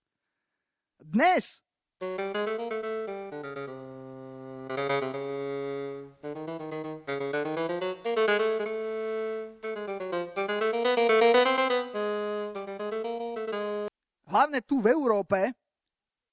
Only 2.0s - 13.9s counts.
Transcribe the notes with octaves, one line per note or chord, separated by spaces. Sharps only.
F#3
G3
G#3
A3
A#3
A3
A3
G3
D3
C#3
C#3
C3
C3
C#3
C#3
C3
C#3
D3
D#3
E3
D#3
D#3
D#3
C#3
C#3
D3
D#3
E3
F3
F#3
A#3
A3
G#3
A3
G#3
A3
A3
G#3
G3
F#3
F3
G3
G#3
A3
A#3
B3
A#3
A3
A#3
B3
C4
C4
B3
G#3
G3
G3
G#3
A3
A#3
A#3
A3
A3
G#3